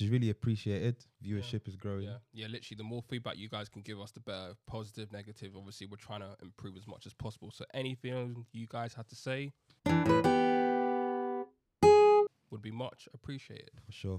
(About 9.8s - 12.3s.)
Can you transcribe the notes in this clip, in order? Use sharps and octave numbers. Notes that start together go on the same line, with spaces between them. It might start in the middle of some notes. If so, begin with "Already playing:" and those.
E3 D4
A2 B4
B3 G4
G#4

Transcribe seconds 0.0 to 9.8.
is really appreciated. Viewership is growing. Yeah, yeah. Literally, the more feedback you guys can give us, the better. Positive, negative. Obviously, we're trying to improve as much as possible. So anything you guys had to say